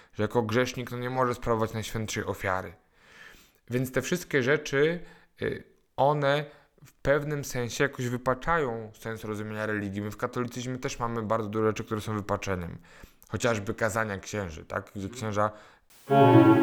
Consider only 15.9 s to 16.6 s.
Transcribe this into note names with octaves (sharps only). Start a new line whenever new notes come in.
C#3 A3 C#4
B2
A2
A2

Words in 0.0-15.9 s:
że jako grzesznik no, nie może sprawować najświętszej ofiary. Więc te wszystkie rzeczy, y, one w pewnym sensie jakoś wypaczają sens rozumienia religii. My w katolicyzmie też mamy bardzo dużo rzeczy, które są wypaczeniem. Chociażby kazania księży, tak? Gdzie księża